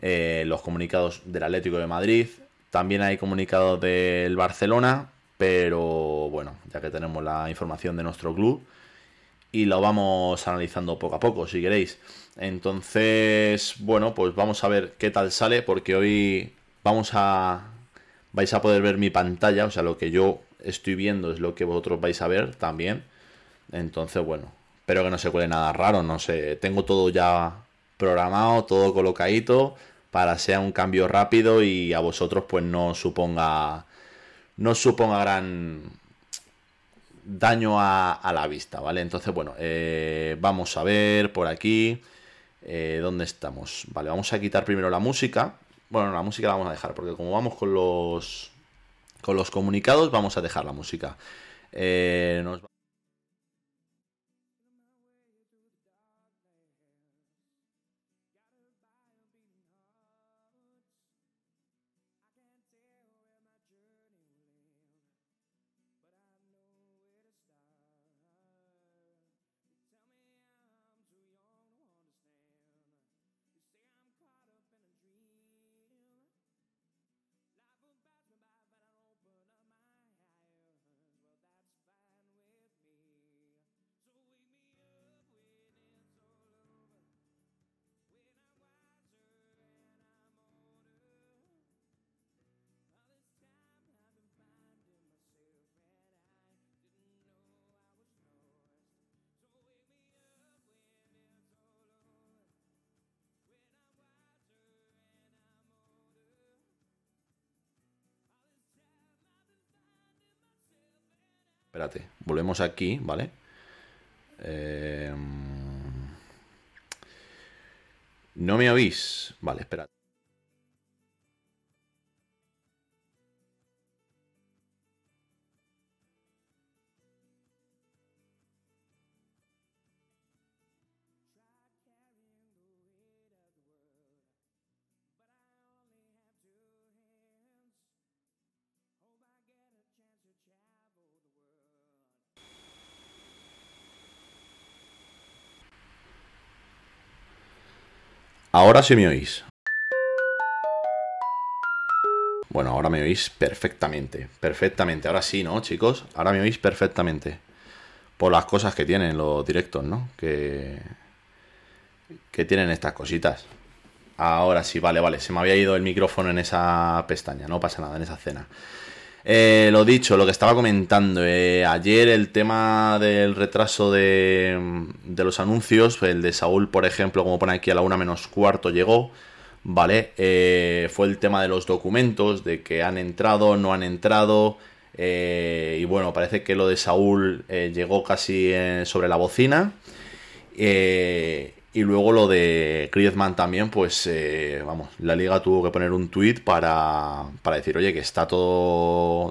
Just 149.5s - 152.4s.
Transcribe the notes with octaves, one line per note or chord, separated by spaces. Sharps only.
A6
C5
F#6
A5
D#5
F#5
B5
F6
E6
G#4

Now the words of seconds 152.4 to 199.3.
Bueno, ahora me oís perfectamente. Perfectamente. Ahora sí, ¿no, chicos? Ahora me oís perfectamente. Por las cosas que tienen los directos, ¿no? Que, que tienen estas cositas. Ahora sí, vale, vale. Se me había ido el micrófono en esa pestaña. No pasa nada, en esa escena. Eh, lo dicho, lo que estaba comentando. Eh, ayer el tema del retraso de, de los anuncios. El de Saúl, por ejemplo, como pone aquí a la una menos cuarto, llegó. ¿Vale? Eh, fue el tema de los documentos, de que han entrado, no han entrado. y bueno, parece que lo de Saúl llegó casi sobre la bocina. y luego lo de Griezmann también, pues vamos, la liga tuvo que poner un tweet para, para decir, oye, que está todo